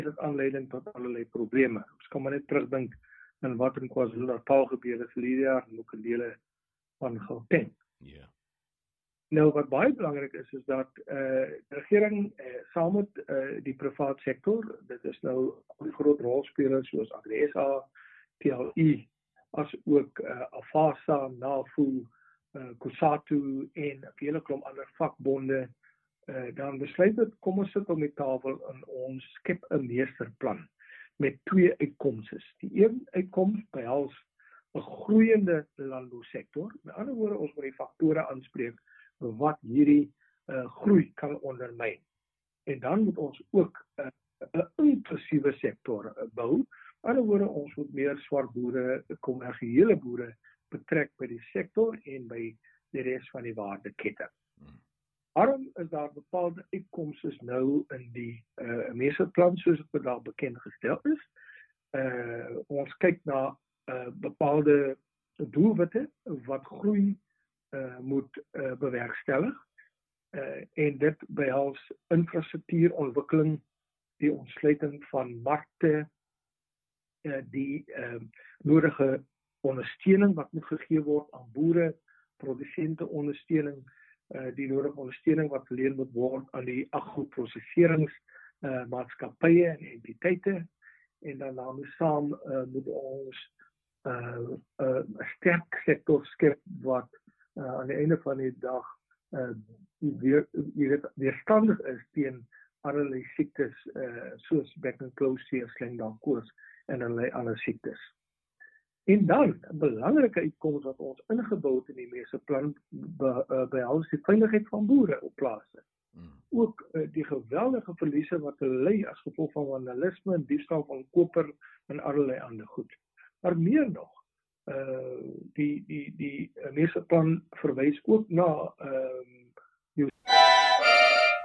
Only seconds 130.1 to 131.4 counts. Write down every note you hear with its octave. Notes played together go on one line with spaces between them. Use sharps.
E5 F#5 G5 B5 A6 B6
D5 D#5 F5 E6 F6 D7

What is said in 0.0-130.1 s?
dit aanleiding tot allerlei probleme. Ons kan maar net terugdink aan wat in KwaZulu-Natal gebeur het verlede jaar en ook in dele van Gauteng. Ja. Nou wat baie belangrik is is dat eh uh, regering uh, saam met uh, die private sektor, dit is nou groot rolspelers soos AgriSA, TLI as ook uh, Afasa, NAFU, uh, Kusatu en 'n hele klomp ander vakbonde uh, dan besluit dit kom ons sit om die tafel en ons skep 'n meesterplan met twee uitkomste. Die een uitkoms behels 'n groeiende landbousektor. Met ander woorde, ons moet die faktore aanspreek wat hierdie uh, groei kan ondermyn. En dan moet ons ook 'n uh, inklusiewe sektor uh, bou. Met ander woorde, ons moet meer swart boere, kommersiële boere betrek by die sektor en by die res van die waardeketting. Waarom is daar bepaalde uitkomste nou in die uh meesterplan soos dit daar bekend gestel is? Uh ons kyk na uh bepaalde doelwitte wat groei uh moet uh, bewerkstellig. Uh en dit behels infrastruktuurontwikkeling, die ontsluiting van markte, uh die uh nodige ondersteuning wat moet gegee word aan boere, produsente ondersteuning uh, die nodige ondersteuning wat verleen moet word aan die agroproseserings uh, maatskappye en entiteite en dan daarmee saam uh, moet ons 'n uh, uh, sterk sektor skep wat uh, aan die einde van die dag uh, weer weer weerstandig is teen allerlei siektes uh, soos beck and close seer sling dan koors en allerlei ander siektes. En dan 'n belangrike uitkoms wat ons ingebou het in die meeste plan behels be, die veiligheid van boere op plase. Hmm. Ook uh, die geweldige verliese wat hulle ly as gevolg van vandalisme en diefstal van koper en allerlei ander goed. Maar meer nog, uh die die die uh, meeste plan verwys ook na ehm um, jou